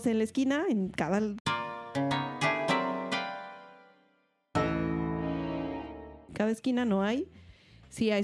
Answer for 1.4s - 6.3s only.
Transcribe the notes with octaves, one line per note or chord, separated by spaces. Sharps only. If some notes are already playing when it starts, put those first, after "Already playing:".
A#3 F4 D5
C#3
A#3 B3 D#4 C#5
A3 D4 E4 G4 G#4
F#3 C4 A#4 D5 E5
B4 D5 F5 G5
A1 D2 E3 A4 D#5 E6 A#6
A#3 C#4 D#4